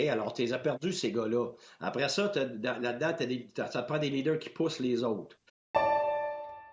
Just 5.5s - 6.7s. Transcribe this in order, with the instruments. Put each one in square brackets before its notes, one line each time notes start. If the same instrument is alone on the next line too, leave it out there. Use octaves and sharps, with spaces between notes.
[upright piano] D5 A5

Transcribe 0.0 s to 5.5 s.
Alors, tu les as perdus, ces gars-là. Après ça, là-dedans, ça te prend des leaders qui poussent les autres.